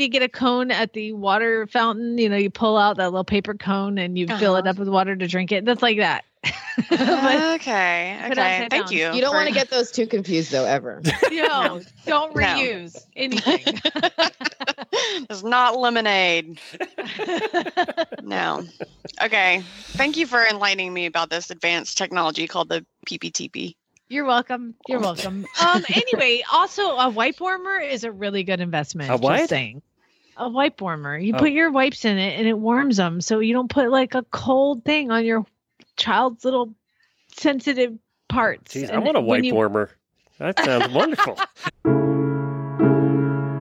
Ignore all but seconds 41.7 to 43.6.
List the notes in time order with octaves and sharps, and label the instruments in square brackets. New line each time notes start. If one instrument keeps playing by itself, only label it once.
[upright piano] C#3 A3 E4
C#3 A3 E4